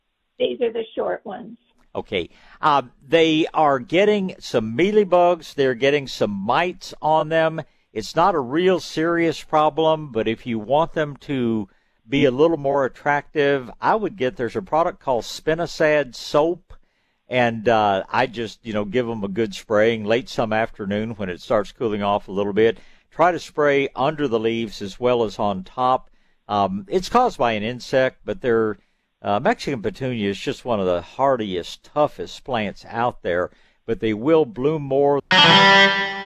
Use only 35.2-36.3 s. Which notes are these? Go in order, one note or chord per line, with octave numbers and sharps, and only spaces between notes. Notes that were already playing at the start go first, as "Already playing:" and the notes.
F#3
D4
E3
G3